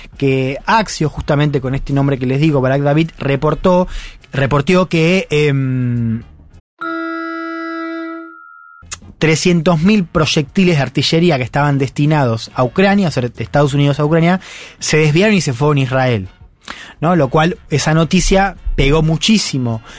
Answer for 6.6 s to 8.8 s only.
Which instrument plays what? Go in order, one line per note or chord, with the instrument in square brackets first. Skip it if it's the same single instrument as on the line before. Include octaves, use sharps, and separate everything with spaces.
[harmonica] E4 [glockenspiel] E6 F6